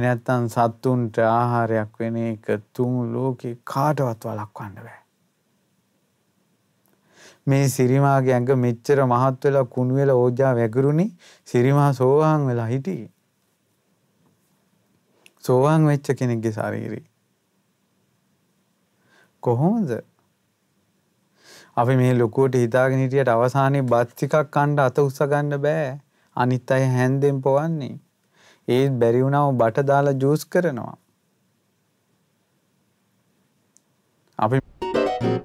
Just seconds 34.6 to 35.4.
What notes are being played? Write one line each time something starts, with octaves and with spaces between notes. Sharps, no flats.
F#4 A#5
D4 G4 B4 C5 D#5 E5
D#5 E5 F#5
A#2 F3 F#3 C4 F#4 G#4